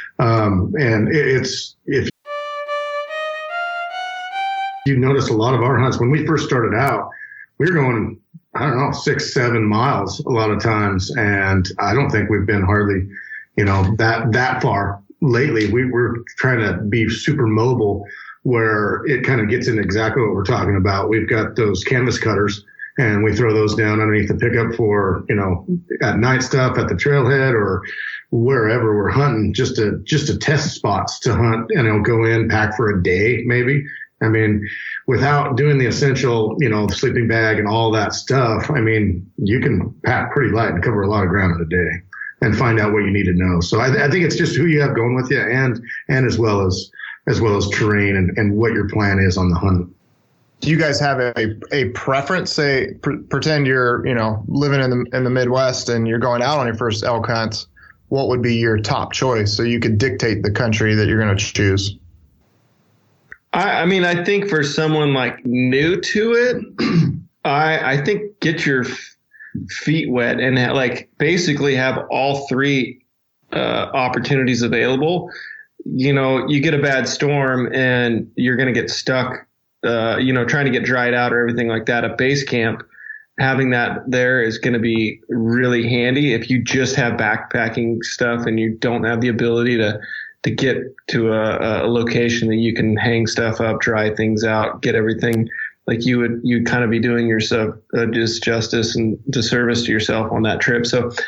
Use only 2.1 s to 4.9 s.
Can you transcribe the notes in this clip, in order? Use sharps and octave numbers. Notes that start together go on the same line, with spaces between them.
D5
D5
D#5
F5
F#5
G5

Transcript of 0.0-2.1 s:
Um, and it, it's if